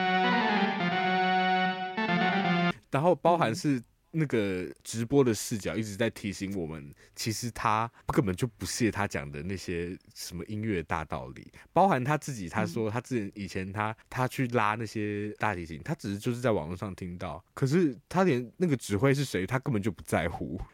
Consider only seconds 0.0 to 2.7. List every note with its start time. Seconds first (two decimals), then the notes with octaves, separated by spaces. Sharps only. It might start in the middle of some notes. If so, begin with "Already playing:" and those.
Already playing: F#3
0.24 B3
0.32 A#3
0.41 A3
0.49 G#3
0.57 G3
0.80 F3
0.92 F#3
1.97 A3
2.08 F3
2.21 F#3
2.32 G3
2.44 F3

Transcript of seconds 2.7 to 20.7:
然后包含是。那个直播的视角一直在提醒我们，其实他根本就不屑他讲的那些什么音乐大道理，包含他自己，他说他之前以前他他去拉那些大提琴，他只是就是在网络上听到，可是他连那个指挥是谁，他根本就不在乎。